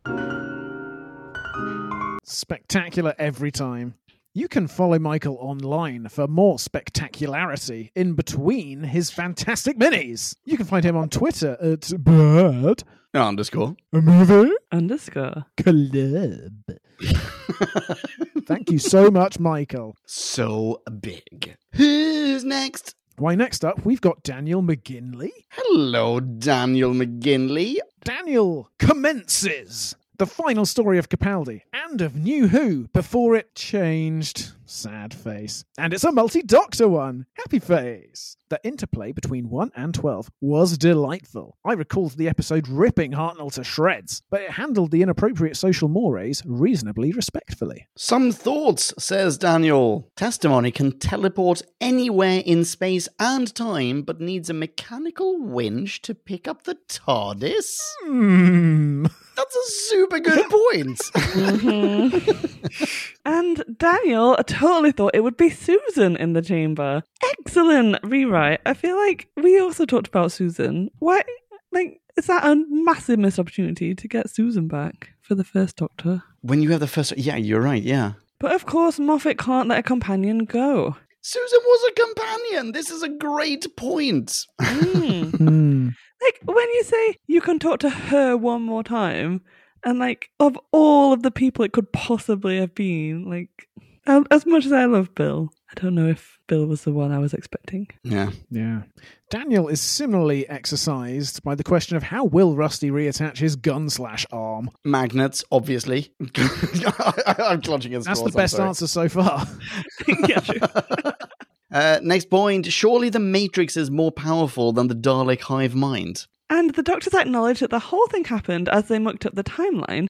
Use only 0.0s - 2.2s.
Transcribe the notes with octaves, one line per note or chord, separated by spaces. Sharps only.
C3 D#3 A#3 C#4 F#4 F6
F#6
F6
F#6
F6
C3 D#3 G#3 D#6
C6
C#6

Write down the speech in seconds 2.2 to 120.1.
Spectacular every time. You can follow Michael online for more spectacularity in between his fantastic minis. You can find him on Twitter at Bird Underscore. a movie Underscore. club. Thank you so much, Michael. So big. Who's next? Why, next up, we've got Daniel McGinley. Hello, Daniel McGinley. Daniel commences the final story of Capaldi and of New Who before it changed. Sad face. And it's a multi doctor one. Happy face. The interplay between 1 and 12 was delightful. I recalled the episode ripping Hartnell to shreds, but it handled the inappropriate social mores reasonably respectfully. Some thoughts, says Daniel. Testimony can teleport anywhere in space and time, but needs a mechanical winch to pick up the TARDIS? Hmm. That's a super good point. And Daniel totally thought it would be Susan in the chamber. Excellent rewrite. I feel like we also talked about Susan. Why, like, is that a massive missed opportunity to get Susan back for the first Doctor? when you have the first. Yeah, you're right, yeah. But of course, Moffat can't let a companion go. Susan was a companion. This is a great point. Mm. Like, when you say you can talk to her one more time, and like, of all of the people it could possibly have been, like, um, as much as I love Bill, I don't know if Bill was the one I was expecting. Yeah. Yeah. Daniel is similarly exercised by the question of how will Rusty reattach his gun slash arm? Magnets, obviously. I'm clutching his That's claws, the best answer so far. yeah, true. Uh, next point. Surely the Matrix is more powerful than the Dalek hive mind. And the doctors acknowledge that the whole thing happened as they mucked up the timeline,